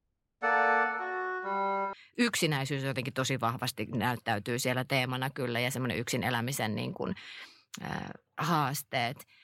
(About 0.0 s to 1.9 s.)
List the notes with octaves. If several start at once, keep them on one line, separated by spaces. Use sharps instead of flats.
A#3 A4 D5 F#5
F#4
G3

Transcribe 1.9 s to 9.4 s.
Yksinäisyys jotenkin tosi vahvasti näyttäytyy siellä teemana kyllä ja semmoinen yksin elämisen niin kuin, äh, haasteet.